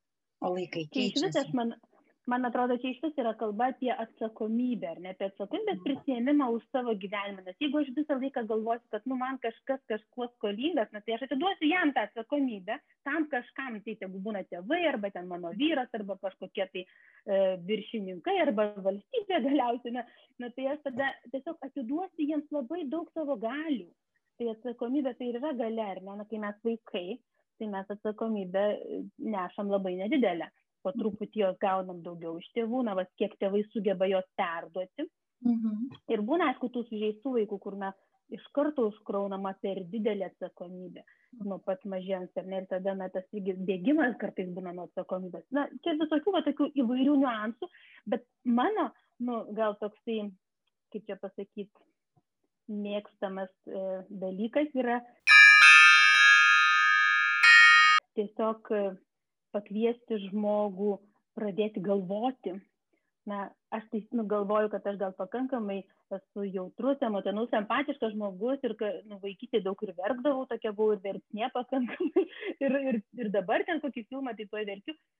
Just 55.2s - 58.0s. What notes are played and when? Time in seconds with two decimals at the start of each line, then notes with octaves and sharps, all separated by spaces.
55.27 D#6 G#6 A6 D7 D#7
55.62 F6 G6 A6 C#7 D#7 E7
56.15 G#6
57.43 D#6 F6 A6 A#6 C#7 D#7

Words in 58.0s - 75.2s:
tiesiog e, pakviesti žmogų pradėti galvoti na aš tai nu galvoju kad aš gal pakankamai esu jautrus emocionalus empatiškas žmogus ir ka nu vaikystėj daug ir verkdavau tokia buvau ir verksnė pakankamai ir ir ir dabar ten kokį filmą tai tuoj verkiu